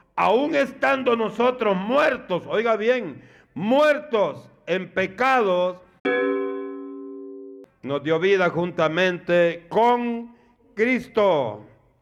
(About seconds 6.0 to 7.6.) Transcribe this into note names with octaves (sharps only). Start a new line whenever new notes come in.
C#4 G4 B4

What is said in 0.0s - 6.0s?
aún estando nosotros muertos, oiga bien, muertos en pecados,